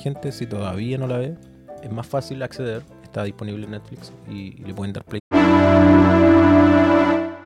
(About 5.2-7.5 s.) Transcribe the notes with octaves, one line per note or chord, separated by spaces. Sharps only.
F#2 D4 E4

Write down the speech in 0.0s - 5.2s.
gente, si todavía no la ve, es más fácil acceder. Está disponible en Netflix y, y le pueden dar play